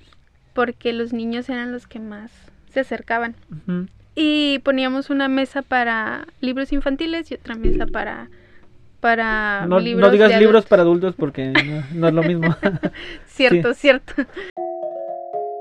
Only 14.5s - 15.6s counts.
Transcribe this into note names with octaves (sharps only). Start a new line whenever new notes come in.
F4 E5 F#5
D#5
E5
C#5 D#5
D#5 F5
G#4 D#5 F5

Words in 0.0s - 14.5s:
porque los niños eran los que más se acercaban. Y poníamos una mesa para libros infantiles y otra mesa para para No, no libros digas de libros para adultos porque no, no es lo mismo. Cierto, cierto.